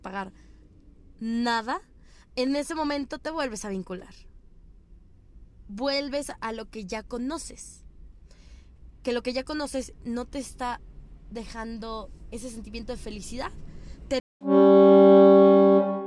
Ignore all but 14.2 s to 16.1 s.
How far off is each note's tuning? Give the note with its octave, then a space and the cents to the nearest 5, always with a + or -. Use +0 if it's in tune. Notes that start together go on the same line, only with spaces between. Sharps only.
G3 +0 C#4 +0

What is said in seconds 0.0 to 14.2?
pagar nada, en ese momento te vuelves a vincular vuelves a lo que ya conoces. Que lo que ya conoces no te está dejando ese sentimiento de felicidad. Te